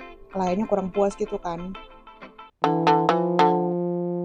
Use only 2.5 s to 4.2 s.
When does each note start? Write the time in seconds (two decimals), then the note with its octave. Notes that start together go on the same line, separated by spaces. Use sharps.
2.64 D3 E3
2.87 D3
3.09 E3 F3
3.39 D3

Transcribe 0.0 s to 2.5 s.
kliennya kurang puas gitu kan.